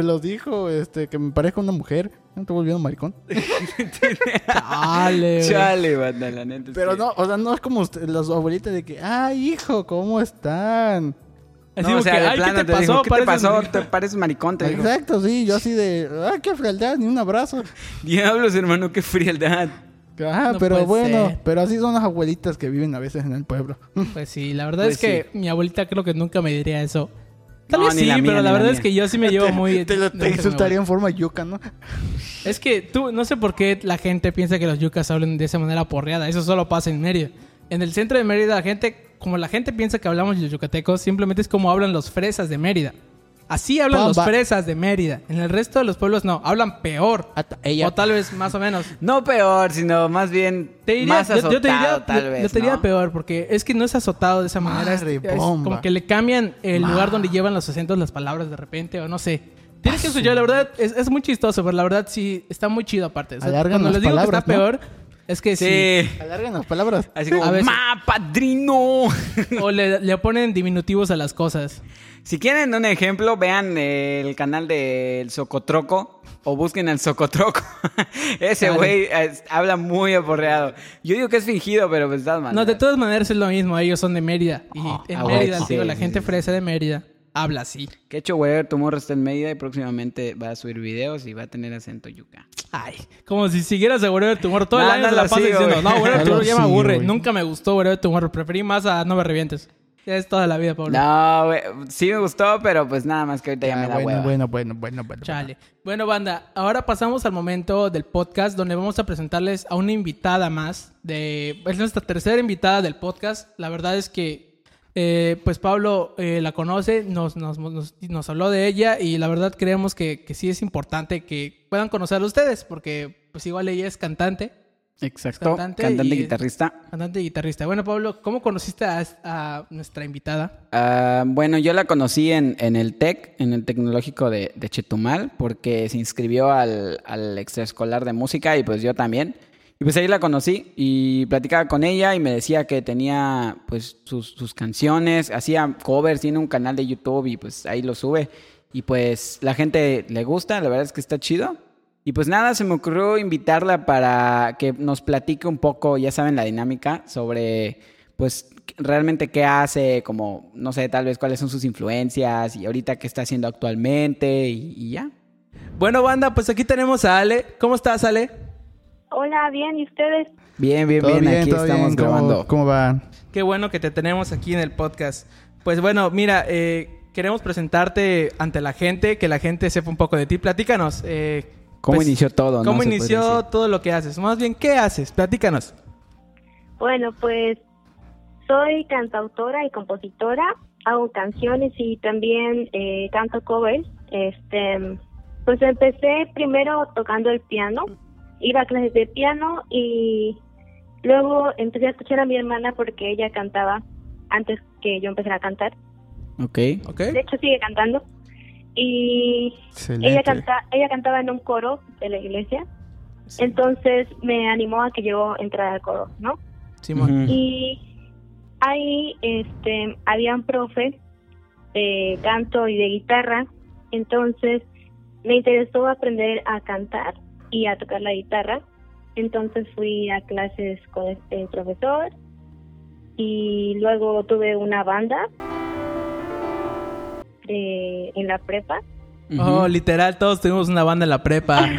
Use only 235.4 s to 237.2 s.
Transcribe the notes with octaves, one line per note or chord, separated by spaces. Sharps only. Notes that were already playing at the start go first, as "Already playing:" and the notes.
Already playing: F2 E4 G4
G1 E4
G1 D4
G1 E4
E1 D4 F4
F4 A4
D2 E4 G4
D4 F4
E1 E4
E1